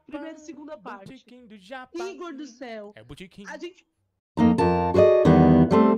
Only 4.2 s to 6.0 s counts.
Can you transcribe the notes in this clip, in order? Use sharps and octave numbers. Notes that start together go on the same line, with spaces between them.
F2 A#3 D#4 A#5
F2 F4 A#4 A5
F#4 G#4 A#4 D5 D#5
E2 D#3 G3 B3 F#5
G3 A3 C4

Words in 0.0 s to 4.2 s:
Primeira e segunda parte. Botequim do Japa. Igor do céu. É o botequim. A gente